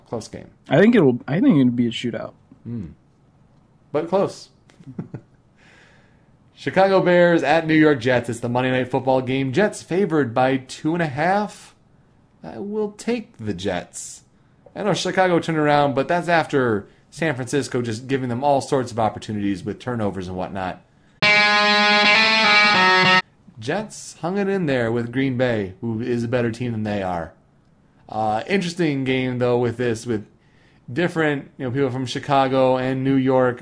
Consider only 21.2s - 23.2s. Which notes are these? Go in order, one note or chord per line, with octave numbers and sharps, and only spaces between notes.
G#3
G#3
A3
G#3
F#3
F#3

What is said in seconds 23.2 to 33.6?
Jets hung it in there with Green Bay, who is a better team than they are. Uh, interesting game though with this, with different you know people from Chicago and New York.